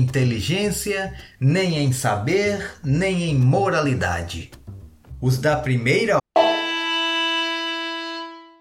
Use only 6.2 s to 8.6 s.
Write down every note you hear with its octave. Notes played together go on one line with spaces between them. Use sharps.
E4 E5 A5